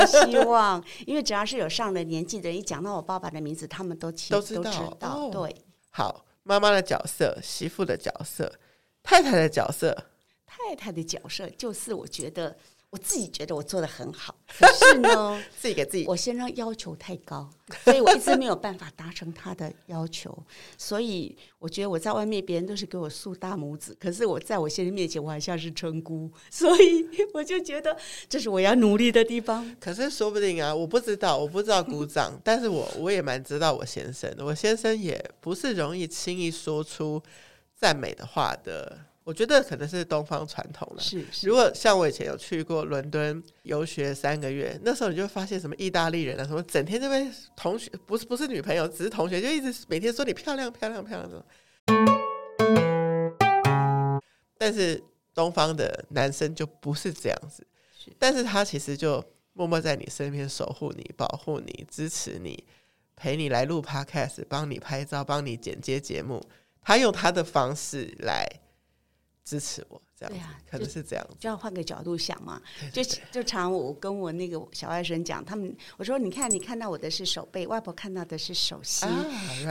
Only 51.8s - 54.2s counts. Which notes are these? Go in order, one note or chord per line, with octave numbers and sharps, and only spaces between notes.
A3
C#5
A3
E3
G4
C#3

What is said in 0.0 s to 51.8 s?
希望，因为只要是有上了年纪的人，一讲到我爸爸的名字，他们都其实都知道。知道哦、对，好，妈妈的角色，媳妇的角色。太太的角色，太太的角色就是我觉得我自己觉得我做的很好，可是呢， 自己给自己，我先生要求太高，所以我一直没有办法达成他的要求，所以我觉得我在外面别人都是给我竖大拇指，可是我在我先生面前我还像是村姑，所以我就觉得这是我要努力的地方。可是说不定啊，我不知道，我不知道鼓掌，但是我我也蛮知道我先生，我先生也不是容易轻易说出。赞美的话的，我觉得可能是东方传统了。是，是，如果像我以前有去过伦敦游学三个月，那时候你就发现什么意大利人啊，什么整天这边同学不是不是女朋友，只是同学，就一直每天说你漂亮漂亮漂亮的。